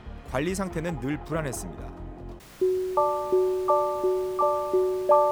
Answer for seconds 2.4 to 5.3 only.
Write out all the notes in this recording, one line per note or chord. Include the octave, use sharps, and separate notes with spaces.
F#4
D5 A5 D6
F#4
D5 A5 D6
F#4
D5 A5 D6
F#4
D5 A5 D6